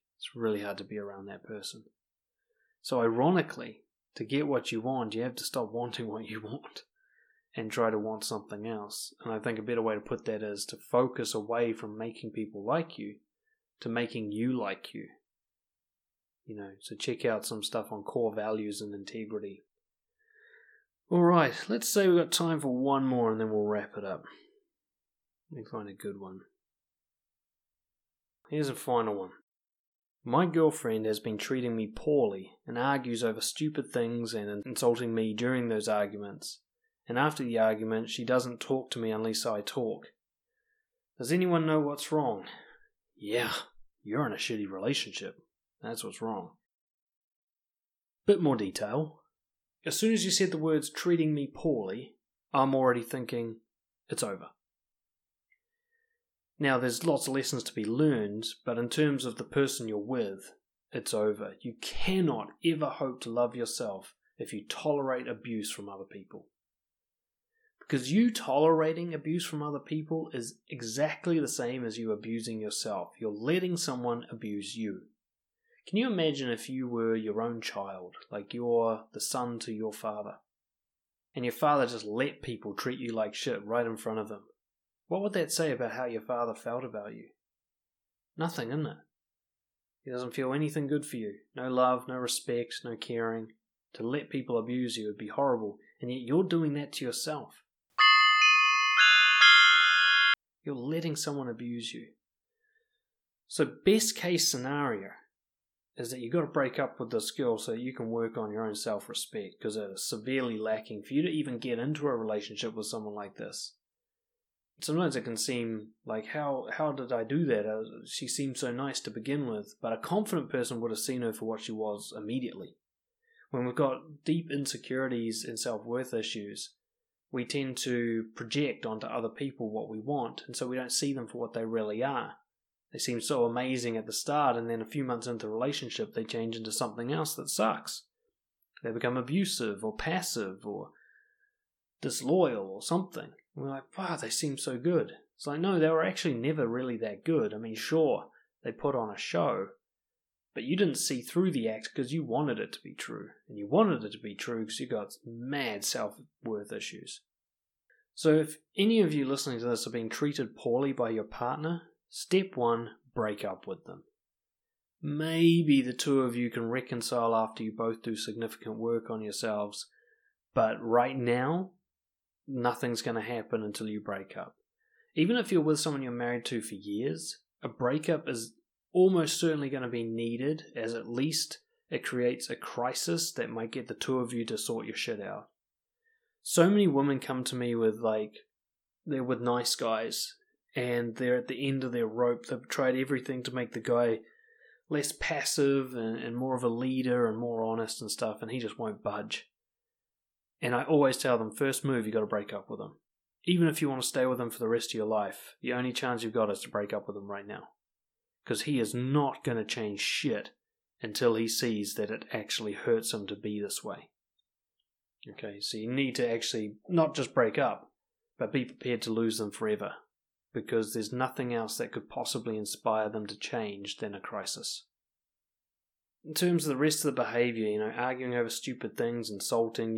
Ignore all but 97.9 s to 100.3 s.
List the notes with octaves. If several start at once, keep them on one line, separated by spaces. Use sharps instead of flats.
C#6 D#6 A6 C7 F#7
D#7
E6 F#6 G#6 F7
D#6 F6 G#6 C7 G7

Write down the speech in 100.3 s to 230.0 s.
You're letting someone abuse you. So, best case scenario is that you've got to break up with this girl so you can work on your own self respect because it is severely lacking for you to even get into a relationship with someone like this. Sometimes it can seem like, how, how did I do that? Uh, she seemed so nice to begin with, but a confident person would have seen her for what she was immediately. When we've got deep insecurities and self worth issues, we tend to project onto other people what we want, and so we don't see them for what they really are. They seem so amazing at the start, and then a few months into the relationship, they change into something else that sucks. They become abusive or passive or disloyal or something. And we're like, wow, they seem so good. It's like, no, they were actually never really that good. I mean, sure, they put on a show, but you didn't see through the act because you wanted it to be true. And you wanted it to be true because you got mad self worth issues. So, if any of you listening to this are being treated poorly by your partner, step one, break up with them. Maybe the two of you can reconcile after you both do significant work on yourselves, but right now, nothing's going to happen until you break up. Even if you're with someone you're married to for years, a breakup is almost certainly going to be needed, as at least it creates a crisis that might get the two of you to sort your shit out. So many women come to me with, like, they're with nice guys, and they're at the end of their rope. They've tried everything to make the guy less passive and, and more of a leader and more honest and stuff, and he just won't budge. And I always tell them, first move, you've got to break up with them. Even if you want to stay with them for the rest of your life, the only chance you've got is to break up with them right now. Because he is not going to change shit until he sees that it actually hurts him to be this way. Okay, so you need to actually not just break up, but be prepared to lose them forever. Because there's nothing else that could possibly inspire them to change than a crisis in terms of the rest of the behavior, you know, arguing over stupid things, insulting